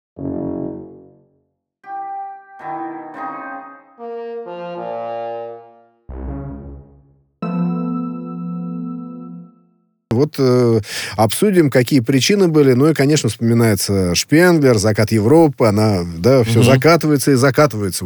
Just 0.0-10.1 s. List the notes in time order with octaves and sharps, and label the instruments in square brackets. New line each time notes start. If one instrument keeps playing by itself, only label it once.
[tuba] F#1 [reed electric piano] F2 C#3
[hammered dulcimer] G4
B2 D#3 E4
C#3 C4 D#4 G#4
[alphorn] A#3
F3
A#2
[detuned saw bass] C2
C#3
C#2
[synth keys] F3 A3 B3 E6